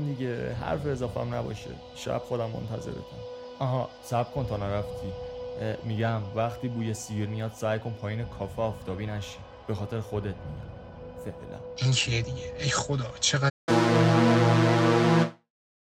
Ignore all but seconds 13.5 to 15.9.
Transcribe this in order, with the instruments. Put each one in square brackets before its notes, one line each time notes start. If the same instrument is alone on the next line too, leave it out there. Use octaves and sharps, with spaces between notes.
[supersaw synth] A#2 E3